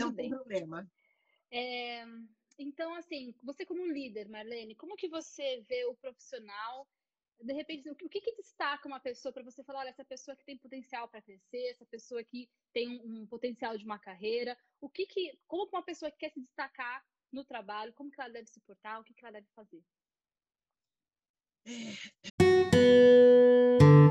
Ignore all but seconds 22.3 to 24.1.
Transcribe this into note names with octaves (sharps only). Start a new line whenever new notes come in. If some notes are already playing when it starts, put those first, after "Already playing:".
F#4
B3
D3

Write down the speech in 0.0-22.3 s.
não bem. Não tem problema. É, então, assim, você como líder, Marlene, como que você vê o profissional de repente, o que, que, destaca uma pessoa para você falar, olha, essa pessoa que tem potencial para crescer, essa pessoa que tem um, um, potencial de uma carreira, o que que, como uma pessoa que quer se destacar no trabalho, como que ela deve se portar, o que que ela deve fazer? É,